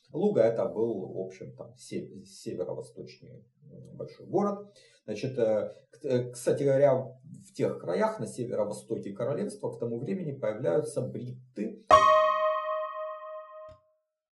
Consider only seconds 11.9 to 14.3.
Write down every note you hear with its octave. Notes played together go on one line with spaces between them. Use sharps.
D#5 C6 C#6